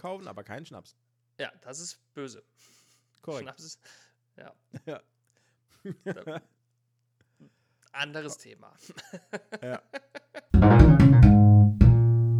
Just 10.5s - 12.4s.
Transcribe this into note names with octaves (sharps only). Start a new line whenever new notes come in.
F#2
G#2
A#2
D#3
C#3
C#3
A#2
G#2
A#2